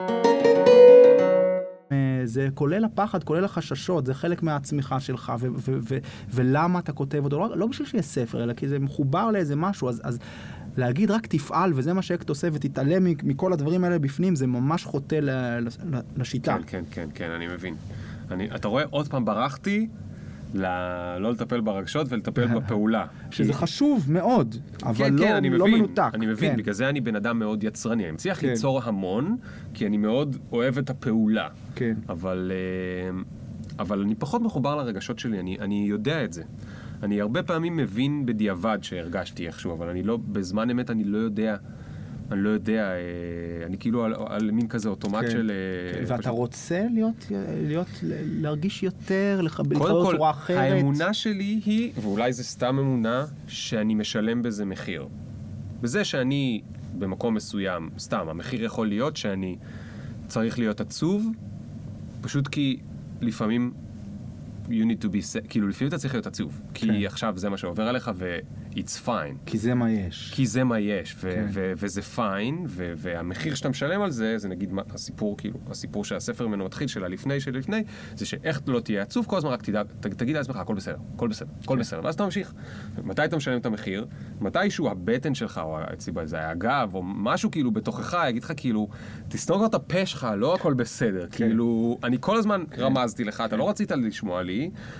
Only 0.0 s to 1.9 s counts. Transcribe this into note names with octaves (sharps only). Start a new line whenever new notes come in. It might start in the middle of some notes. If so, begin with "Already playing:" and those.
Already playing: F#3
A#3
C#4 A#4
D#3 A#4
F#3
B4
A#3
C#4
D#3
F#3